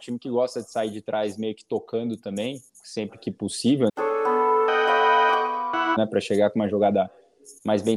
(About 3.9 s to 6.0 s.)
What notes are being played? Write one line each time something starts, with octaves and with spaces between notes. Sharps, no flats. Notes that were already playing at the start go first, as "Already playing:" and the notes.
D4 G#4 A4 C#5
B3
D#5 F#5 G5
C#5 F5 B5
C#6 D6
E4 F#5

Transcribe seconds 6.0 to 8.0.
né, para chegar com uma jogada mais bem